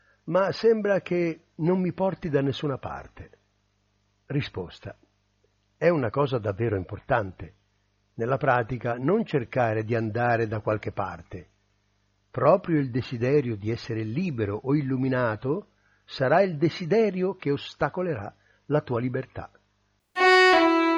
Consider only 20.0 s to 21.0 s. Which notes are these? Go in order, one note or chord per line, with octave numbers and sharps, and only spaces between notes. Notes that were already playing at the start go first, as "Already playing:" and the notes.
F#4
E4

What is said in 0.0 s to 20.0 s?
ma sembra che non mi porti da nessuna parte. Risposta È una cosa davvero importante. Nella pratica non cercare di andare da qualche parte. Proprio il desiderio di essere libero o illuminato sarà il desiderio che ostacolerà la tua libertà.